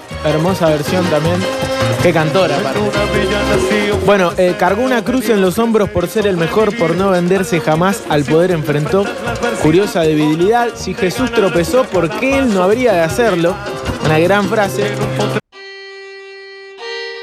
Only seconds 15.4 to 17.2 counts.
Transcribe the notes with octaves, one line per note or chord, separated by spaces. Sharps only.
G4
G4 A#4